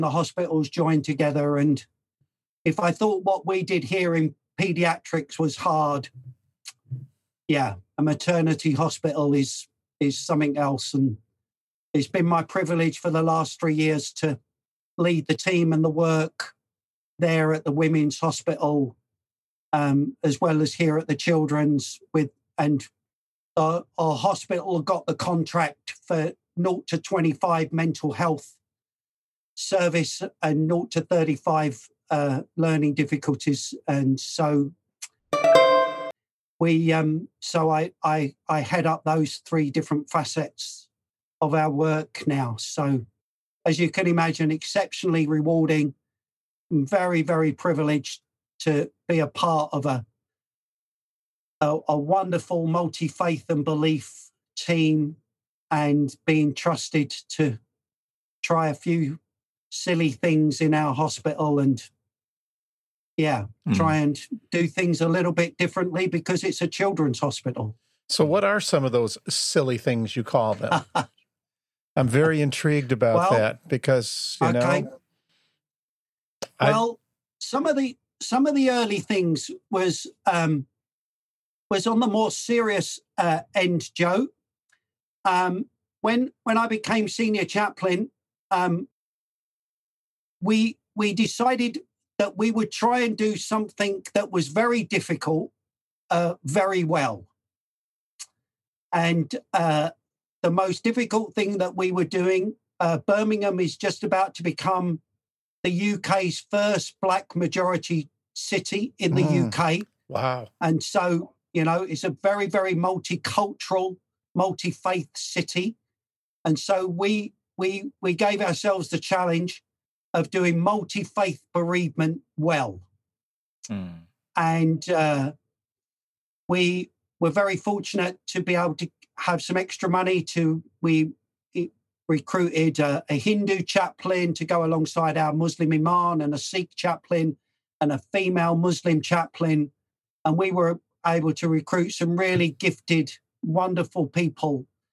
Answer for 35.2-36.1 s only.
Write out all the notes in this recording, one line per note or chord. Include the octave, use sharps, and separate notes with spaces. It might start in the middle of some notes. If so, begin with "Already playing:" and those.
D5
E5
C5